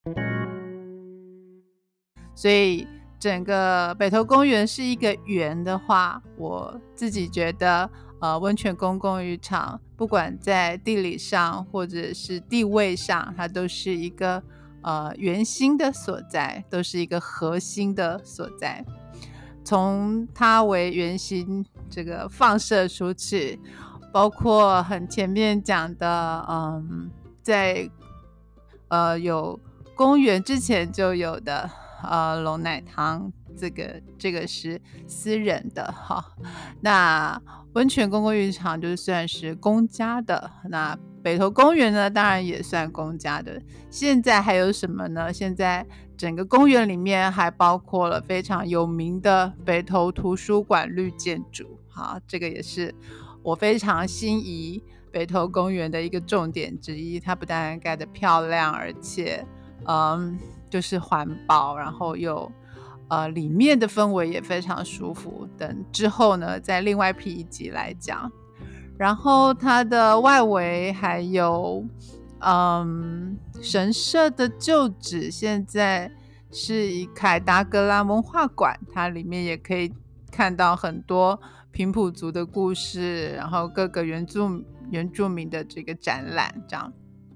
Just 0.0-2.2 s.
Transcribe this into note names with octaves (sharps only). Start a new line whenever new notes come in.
E3
A#2 F#3 G#3 C#4 F#4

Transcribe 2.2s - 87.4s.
所以整个北投公园是一个圆的话，我自己觉得，呃，温泉公共浴场不管在地理上或者是地位上，它都是一个呃圆心的所在，都是一个核心的所在。从它为圆心这个放射出去，包括很前面讲的，嗯，在呃有公园之前就有的。呃，龙奶汤这个这个是私人的哈，那温泉公共浴场就是算是公家的，那北投公园呢，当然也算公家的。现在还有什么呢？现在整个公园里面还包括了非常有名的北投图书馆绿建筑，好，这个也是我非常心仪北投公园的一个重点之一。它不但盖得漂亮，而且，嗯。就是环保，然后又呃，里面的氛围也非常舒服。等之后呢，再另外批一集来讲。然后它的外围还有嗯，神社的旧址，现在是以凯达格拉文化馆，它里面也可以看到很多平埔族的故事，然后各个原住原住民的这个展览，这样。